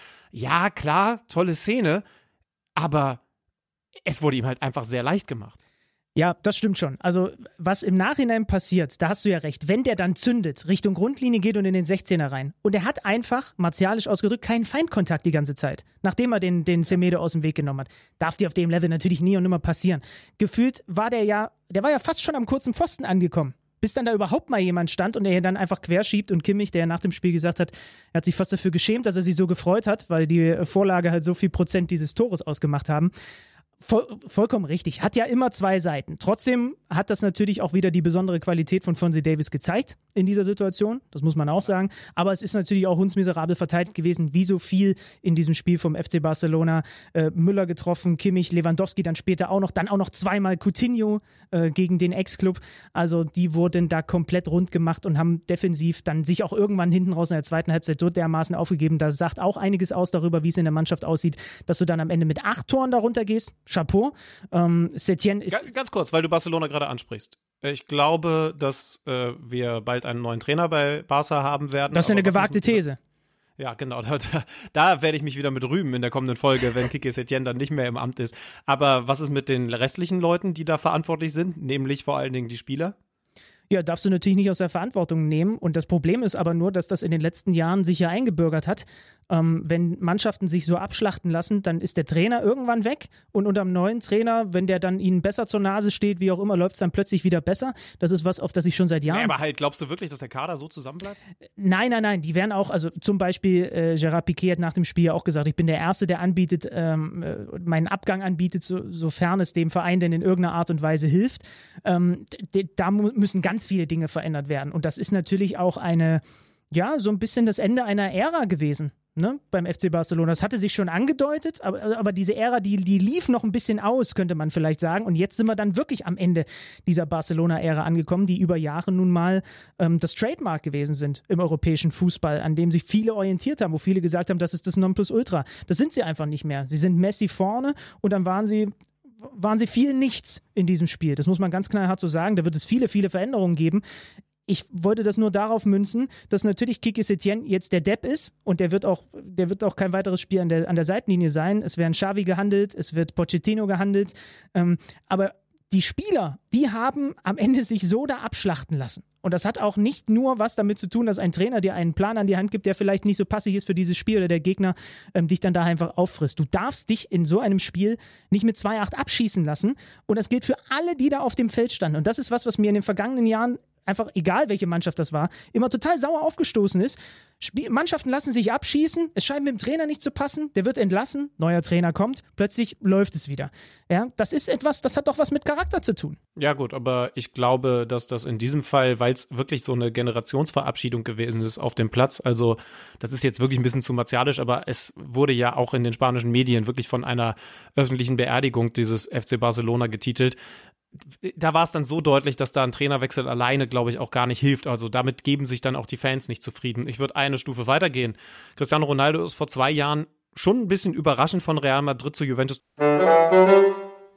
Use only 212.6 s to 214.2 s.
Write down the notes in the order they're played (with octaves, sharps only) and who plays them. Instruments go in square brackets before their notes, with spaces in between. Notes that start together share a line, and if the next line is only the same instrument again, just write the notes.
[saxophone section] D3
F#3
E3
F#3
G3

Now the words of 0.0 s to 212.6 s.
ja, klar, tolle Szene, aber es wurde ihm halt einfach sehr leicht gemacht. Ja, das stimmt schon. Also, was im Nachhinein passiert, da hast du ja recht. Wenn der dann zündet, Richtung Grundlinie geht und in den 16er rein. Und er hat einfach, martialisch ausgedrückt, keinen Feindkontakt die ganze Zeit. Nachdem er den, den Semedo aus dem Weg genommen hat. Darf dir auf dem Level natürlich nie und nimmer passieren. Gefühlt war der ja, der war ja fast schon am kurzen Pfosten angekommen. Bis dann da überhaupt mal jemand stand und er dann einfach querschiebt und Kimmich, der ja nach dem Spiel gesagt hat, er hat sich fast dafür geschämt, dass er sich so gefreut hat, weil die Vorlage halt so viel Prozent dieses Tores ausgemacht haben. Voll, vollkommen richtig. Hat ja immer zwei Seiten. Trotzdem hat das natürlich auch wieder die besondere Qualität von Fonzie Davis gezeigt in dieser Situation. Das muss man auch sagen. Aber es ist natürlich auch hundsmiserabel verteilt gewesen, wie so viel in diesem Spiel vom FC Barcelona. Äh, Müller getroffen, Kimmich, Lewandowski dann später auch noch, dann auch noch zweimal Coutinho äh, gegen den Ex-Club. Also die wurden da komplett rund gemacht und haben defensiv dann sich auch irgendwann hinten raus in der zweiten Halbzeit so dermaßen aufgegeben. Das sagt auch einiges aus darüber, wie es in der Mannschaft aussieht, dass du dann am Ende mit acht Toren darunter gehst. Chapeau. Ähm, Setien ist. Ganz, ganz kurz, weil du Barcelona gerade ansprichst. Äh, ich glaube, dass äh, wir bald einen neuen Trainer bei Barca haben werden. Das ist eine gewagte These. Ja, genau. Da, da, werde ich mich wieder mit rühmen in der kommenden Folge, wenn Kike Setien dann nicht mehr im Amt ist. Aber was ist mit den restlichen Leuten, die da verantwortlich sind, nämlich vor allen Dingen die Spieler? Ja, darfst du natürlich nicht aus der Verantwortung nehmen. Und das Problem ist aber nur, dass das in den letzten Jahren sich ja eingebürgert hat. Ähm, wenn Mannschaften sich so abschlachten lassen, dann ist der Trainer irgendwann weg und unter dem neuen Trainer, wenn der dann ihnen besser zur Nase steht, wie auch immer, läuft es dann plötzlich wieder besser. Das ist was, auf das ich schon seit Jahren. Ja, aber halt, glaubst du wirklich, dass der Kader so zusammenbleibt? Nein, nein, nein. Die werden auch, also zum Beispiel, äh, Gerard Piquet hat nach dem Spiel auch gesagt, ich bin der Erste, der anbietet, ähm, äh, meinen Abgang anbietet, so, sofern es dem Verein denn in irgendeiner Art und Weise hilft. Ähm, da müssen ganz viele Dinge verändert werden. Und das ist natürlich auch eine, ja, so ein bisschen das Ende einer Ära gewesen ne, beim FC Barcelona. Das hatte sich schon angedeutet, aber, aber diese Ära, die, die lief noch ein bisschen aus, könnte man vielleicht sagen. Und jetzt sind wir dann wirklich am Ende dieser Barcelona-Ära angekommen, die über Jahre nun mal ähm, das Trademark gewesen sind im europäischen Fußball, an dem sich viele orientiert haben, wo viele gesagt haben, das ist das Nonplusultra. Das sind sie einfach nicht mehr. Sie sind Messi vorne und dann waren sie waren sie viel nichts in diesem Spiel. Das muss man ganz knallhart so sagen. Da wird es viele, viele Veränderungen geben ich wollte das nur darauf münzen, dass natürlich Kiki Setien jetzt der Depp ist und der wird auch, der wird auch kein weiteres Spiel an der, an der Seitenlinie sein. Es werden Xavi gehandelt, es wird Pochettino gehandelt, ähm, aber die Spieler, die haben am Ende sich so da abschlachten lassen. Und das hat auch nicht nur was damit zu tun, dass ein Trainer dir einen Plan an die Hand gibt, der vielleicht nicht so passig ist für dieses Spiel oder der Gegner ähm, dich dann da einfach auffrisst. Du darfst dich in so einem Spiel nicht mit 2-8 abschießen lassen. Und das gilt für alle, die da auf dem Feld standen. Und das ist was, was mir in den vergangenen Jahren einfach egal welche Mannschaft das war, immer total sauer aufgestoßen ist. Spiel Mannschaften lassen sich abschießen, es scheint mit dem Trainer nicht zu passen, der wird entlassen, neuer Trainer kommt, plötzlich läuft es wieder. Ja, das ist etwas, das hat doch was mit Charakter zu tun. Ja, gut, aber ich glaube, dass das in diesem Fall, weil es wirklich so eine Generationsverabschiedung gewesen ist auf dem Platz, also das ist jetzt wirklich ein bisschen zu martialisch, aber es wurde ja auch in den spanischen Medien wirklich von einer öffentlichen Beerdigung dieses FC Barcelona getitelt da war es dann so deutlich, dass da ein Trainerwechsel alleine, glaube ich, auch gar nicht hilft. Also damit geben sich dann auch die Fans nicht zufrieden. Ich würde eine Stufe weitergehen. Cristiano Ronaldo ist vor zwei Jahren schon ein bisschen überraschend von Real Madrid zu Juventus